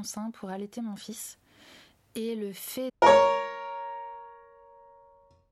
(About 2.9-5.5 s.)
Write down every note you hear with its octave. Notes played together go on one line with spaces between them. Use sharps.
A#4 C#5